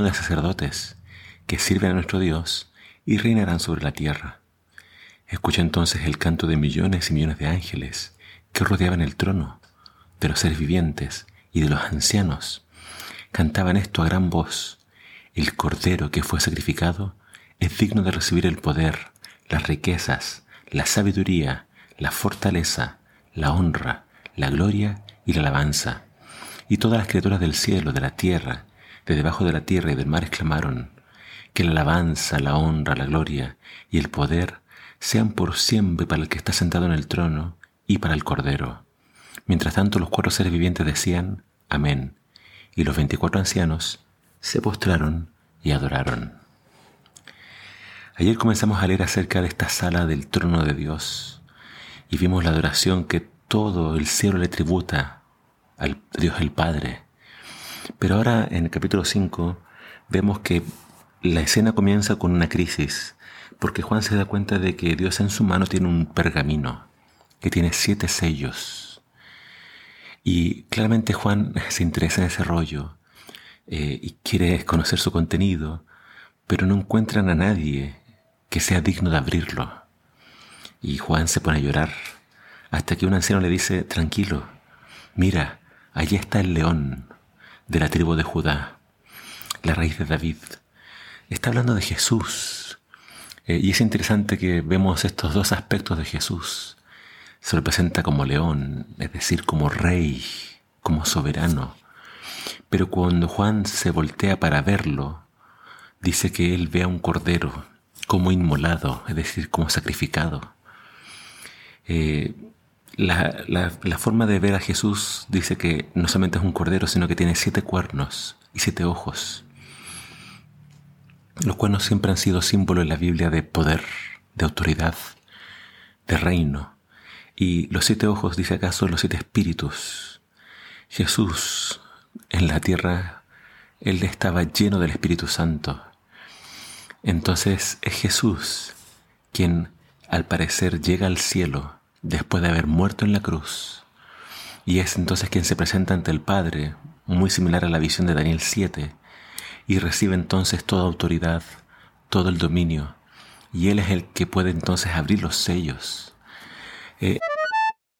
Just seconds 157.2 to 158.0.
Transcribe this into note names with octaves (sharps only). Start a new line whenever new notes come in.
E5
D5
D#5
F#6
A5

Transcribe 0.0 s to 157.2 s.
de sacerdotes que sirven a nuestro Dios y reinarán sobre la tierra. Escucha entonces el canto de millones y millones de ángeles que rodeaban el trono, de los seres vivientes y de los ancianos. Cantaban esto a gran voz. El Cordero que fue sacrificado es digno de recibir el poder, las riquezas, la sabiduría, la fortaleza, la honra, la gloria y la alabanza. Y todas las criaturas del cielo, de la tierra, de debajo de la tierra y del mar exclamaron, que la alabanza, la honra, la gloria y el poder sean por siempre para el que está sentado en el trono y para el Cordero. Mientras tanto los cuatro seres vivientes decían, Amén, y los veinticuatro ancianos se postraron y adoraron. Ayer comenzamos a leer acerca de esta sala del trono de Dios y vimos la adoración que todo el cielo le tributa al Dios el Padre. Pero ahora en el capítulo 5 vemos que la escena comienza con una crisis, porque Juan se da cuenta de que Dios en su mano tiene un pergamino que tiene siete sellos. Y claramente Juan se interesa en ese rollo eh, y quiere conocer su contenido, pero no encuentran a nadie que sea digno de abrirlo. Y Juan se pone a llorar hasta que un anciano le dice, tranquilo, mira, allí está el león de la tribu de Judá, la raíz de David está hablando de Jesús. Eh, y es interesante que vemos estos dos aspectos de Jesús. Se lo presenta como león, es decir, como rey, como soberano. Pero cuando Juan se voltea para verlo, dice que él ve a un cordero como inmolado, es decir, como sacrificado. Eh, la, la, forma de ver a Jesús dice que no solamente es un cordero, sino que tiene siete cuernos y siete ojos. Los cuernos siempre han sido símbolo en la Biblia de poder, de autoridad, de reino. Y los siete ojos, dice acaso, los siete espíritus. Jesús en la tierra, Él estaba lleno del Espíritu Santo. Entonces es Jesús quien al parecer llega al cielo después de haber muerto en la cruz. Y es entonces quien se presenta ante el Padre, muy similar a la visión de Daniel 7, y recibe entonces toda autoridad, todo el dominio, y Él es el que puede entonces abrir los sellos. Eh,